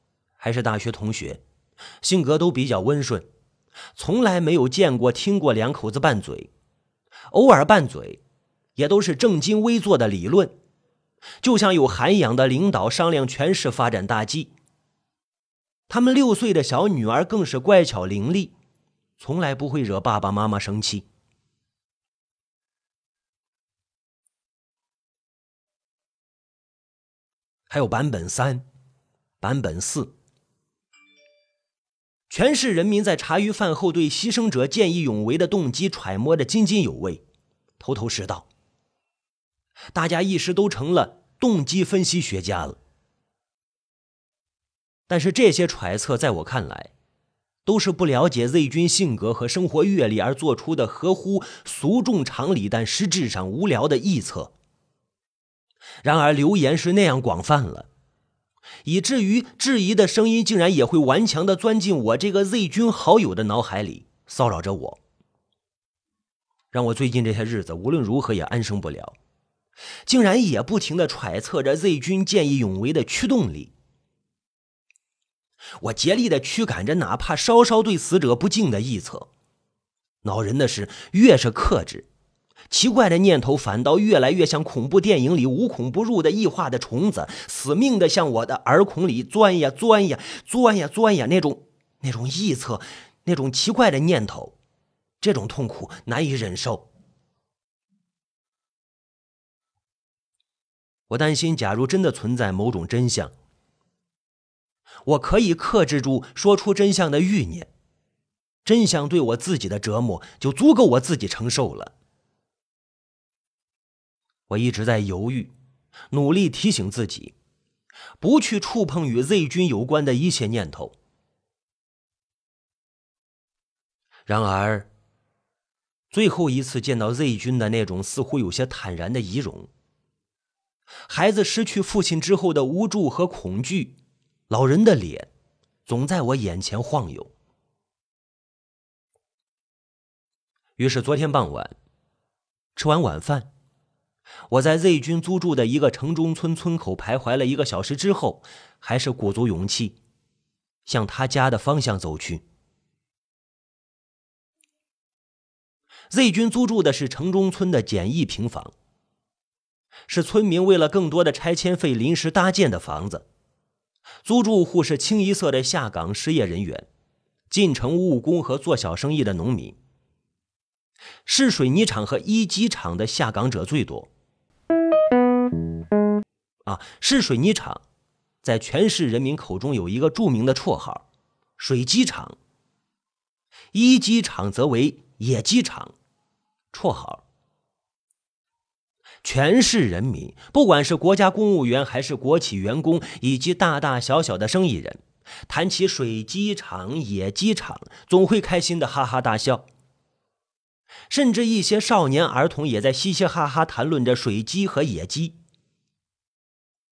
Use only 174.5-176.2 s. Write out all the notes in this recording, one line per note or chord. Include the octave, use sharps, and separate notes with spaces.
E4
D#5
B3
E2
G#3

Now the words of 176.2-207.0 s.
啊，市水泥厂在全市人民口中有一个著名的绰号“水机厂”，一机厂则为“野鸡厂”，绰号。全市人民，不管是国家公务员还是国企员工，以及大大小小的生意人，谈起水鸡场、野鸡场，总会开心的哈哈大笑。甚至一些少年儿童也在嘻嘻哈哈谈论着水鸡和野鸡。